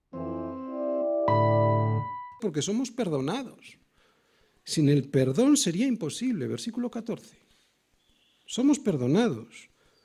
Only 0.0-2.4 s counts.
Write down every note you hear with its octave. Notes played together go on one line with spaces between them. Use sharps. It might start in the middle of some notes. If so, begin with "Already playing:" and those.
F2 E3 C4
E4 G4 D5
A2 D3 B5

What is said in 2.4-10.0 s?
porque somos perdonados. Sin el perdón sería imposible. Versículo 14. Somos perdonados,